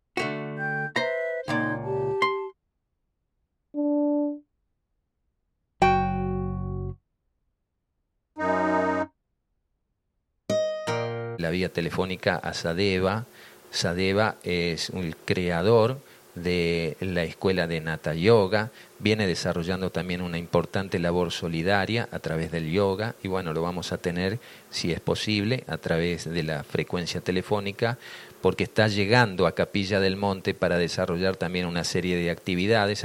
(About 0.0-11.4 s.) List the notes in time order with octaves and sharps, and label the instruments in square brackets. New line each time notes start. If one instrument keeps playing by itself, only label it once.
[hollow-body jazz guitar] D3 A3 F#4
[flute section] G5 G6
[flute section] B4 E5 [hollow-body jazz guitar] C5 A#5
[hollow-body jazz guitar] C#2 A#2 D5 [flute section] D#4 C6 G#6
[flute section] G4 A5
[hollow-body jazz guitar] C6
[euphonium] D4
[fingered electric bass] F#1 F#3 [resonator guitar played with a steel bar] F#4 G5
[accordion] F#2 D#4
[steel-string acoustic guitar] D#5
[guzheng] A#2 A#4 G5